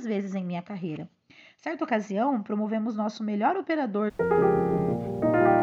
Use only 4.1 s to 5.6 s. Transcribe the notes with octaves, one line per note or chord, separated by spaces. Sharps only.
F2 A#4
G#4
C#3 F3 G#3 G4
F2
C#3 F3 G#3
A#2
G3
A#2 D#4
F4
G3
G4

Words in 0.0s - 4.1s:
vezes em minha carreira. Certa ocasião, promovemos nosso melhor operador